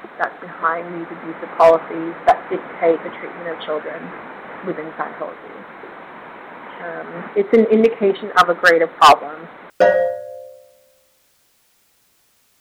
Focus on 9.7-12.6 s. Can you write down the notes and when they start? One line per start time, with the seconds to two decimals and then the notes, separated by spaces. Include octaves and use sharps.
9.80 C5 D5 F5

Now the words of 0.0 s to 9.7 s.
that's behind these abusive policies that dictate the treatment of children within Scientology. Um, it's an indication of a greater problem,